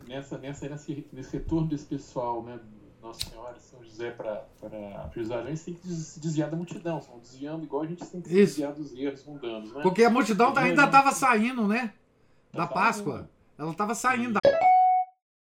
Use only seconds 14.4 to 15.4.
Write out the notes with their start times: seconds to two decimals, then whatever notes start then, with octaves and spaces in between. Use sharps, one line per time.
14.45 C#5
14.53 E5
14.61 F#5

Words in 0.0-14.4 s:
nessa, nessa, nesse, nesse retorno desse pessoal, né, Nossa Senhora, São José para Jerusalém, você tem que se desviar da multidão, são desviando igual a gente tem que se Isso. desviar dos erros mundanos. Né? Porque a multidão Então, ainda estava saindo, né? Da Tá Páscoa. saindo. Ela estava saindo da